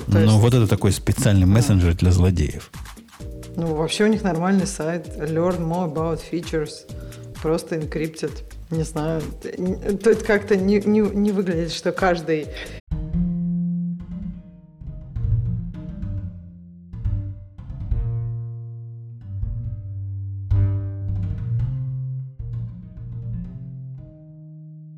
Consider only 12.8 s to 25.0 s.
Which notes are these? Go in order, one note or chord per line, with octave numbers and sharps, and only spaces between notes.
D#3
F3
F3
G3
F3
D#3
C3
D#3
C3
A#2
G2
A#2
F3
F3
D#3
G3
G2
F2
A#2
G2
C3
C3
G2
A#2
G2
A#2
G2
G2
G3
F3
D#3
C3
A#2
C3
A#2
F2
F3
D#3
A#2
A#2
G3
F3
C3
D#3